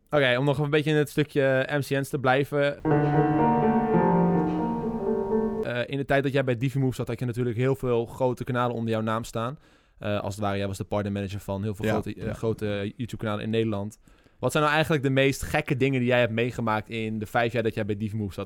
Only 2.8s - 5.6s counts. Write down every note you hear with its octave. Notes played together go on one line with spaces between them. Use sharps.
D#3
D3
D#3
A#3
A3
F3
G3
D#3
A#3
A3
G3
A3
A3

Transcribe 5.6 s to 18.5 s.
eh, in de tijd dat jij bij Divimove zat, had je natuurlijk heel veel grote kanalen onder jouw naam staan. Eh, als het ware, jij was de partnermanager van heel veel Ja, grote, eh, ja. grote YouTube-kanalen in Nederland. Wat zijn nou eigenlijk de meest gekke dingen die jij hebt meegemaakt in de vijf jaar dat jij bij Divimove zat?